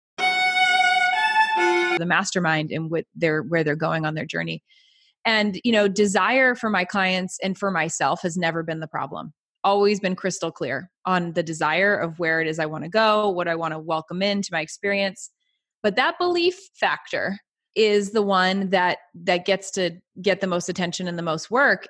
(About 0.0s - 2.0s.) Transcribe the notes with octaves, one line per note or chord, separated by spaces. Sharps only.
F#5
A5
F4 F#5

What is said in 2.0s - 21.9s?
the mastermind and what they're where they're going on their journey. And you know desire for my clients and for myself has never been the problem. Always been crystal clear on the desire of where it is i want to go what i want to welcome into my experience. But that belief factor is the one that that gets to get the most attention and the most work.